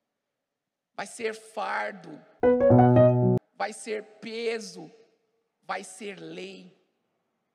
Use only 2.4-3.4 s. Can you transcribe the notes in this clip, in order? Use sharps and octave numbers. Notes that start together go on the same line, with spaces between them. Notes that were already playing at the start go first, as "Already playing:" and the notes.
B3 B4
C#5
B2
F#5
B2 D#5
F#3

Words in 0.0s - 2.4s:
Vai ser fardo,